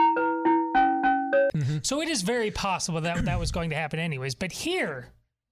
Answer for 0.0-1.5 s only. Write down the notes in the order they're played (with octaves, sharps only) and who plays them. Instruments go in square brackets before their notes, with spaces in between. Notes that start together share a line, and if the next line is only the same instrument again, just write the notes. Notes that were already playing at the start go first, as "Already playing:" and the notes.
Already playing: [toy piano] E4 A#5
B4
E4
C#4
C#4
C#5